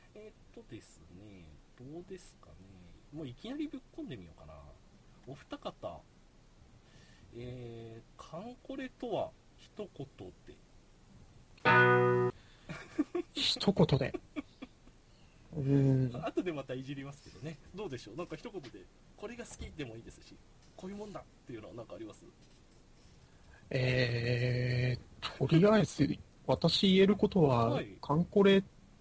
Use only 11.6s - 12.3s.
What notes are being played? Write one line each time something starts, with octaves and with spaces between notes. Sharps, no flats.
B2 F#3 B3